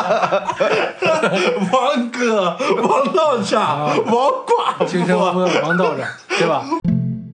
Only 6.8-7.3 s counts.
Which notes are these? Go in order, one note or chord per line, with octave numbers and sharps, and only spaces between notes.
C3 F3 A3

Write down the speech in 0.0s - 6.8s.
王哥，王道长，王寡精神头不错，王道长，对吧？